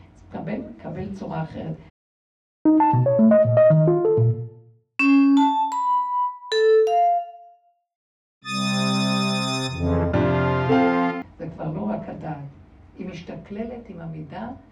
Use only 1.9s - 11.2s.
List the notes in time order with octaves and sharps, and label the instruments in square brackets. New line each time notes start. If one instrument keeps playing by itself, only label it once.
[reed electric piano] D#4
A5
B2
C#5
A3
D#5
A#2
D#5
D#3
F4
A4
A#2
[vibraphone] C#4
A5
B5
A4
F5
[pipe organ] C3 D#6 A6 [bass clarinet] G3
[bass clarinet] F2 [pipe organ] C#3 E3 F3
[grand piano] F2 D4 [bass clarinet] C3 [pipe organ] F3 F4
[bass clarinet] C4 [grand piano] A4 F5